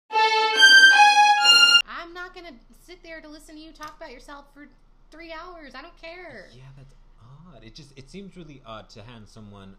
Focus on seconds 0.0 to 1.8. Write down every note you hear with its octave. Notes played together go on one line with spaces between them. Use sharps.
A4
G6
G#5
F6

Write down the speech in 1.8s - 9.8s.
I'm not gonna sit there to listen to you talk about yourself for three hours. I don't care. Yeah, that's odd. It just it seems really odd to hand someone